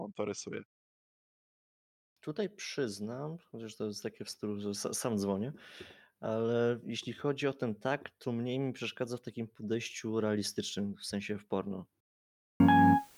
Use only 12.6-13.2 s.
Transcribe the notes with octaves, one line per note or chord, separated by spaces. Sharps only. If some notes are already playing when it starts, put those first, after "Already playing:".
Already playing: G2 F3 A#3 C#4
G#5